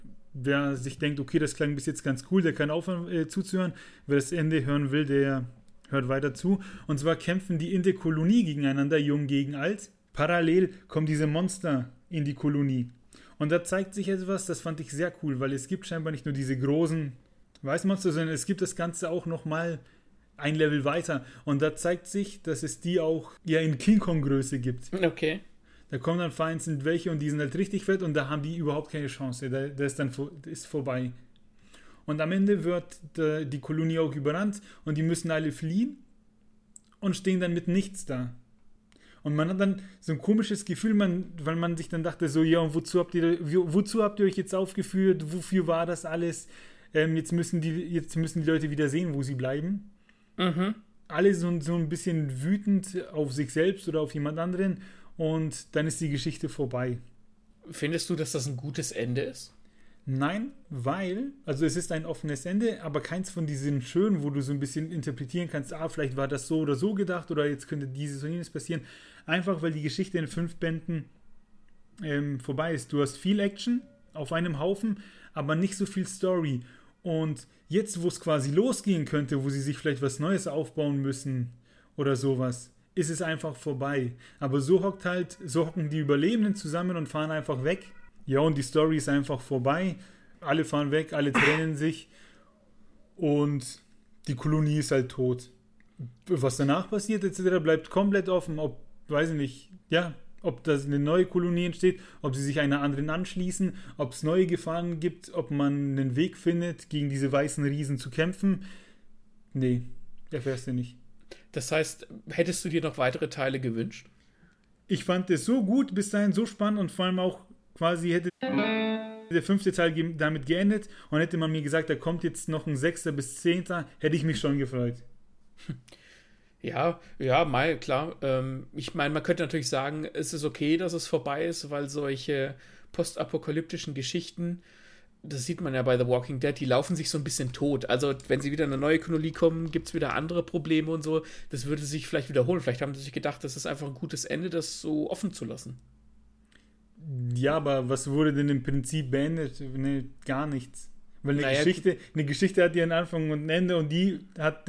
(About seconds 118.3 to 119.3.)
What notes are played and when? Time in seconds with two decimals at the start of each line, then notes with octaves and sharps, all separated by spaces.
118.43 C4
118.48 G2
118.53 C#3
118.58 G#3
118.63 A3